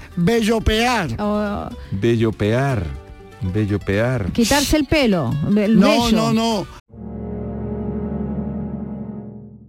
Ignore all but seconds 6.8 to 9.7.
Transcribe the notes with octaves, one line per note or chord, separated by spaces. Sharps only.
D2 A#2 C#3 F#3 G#3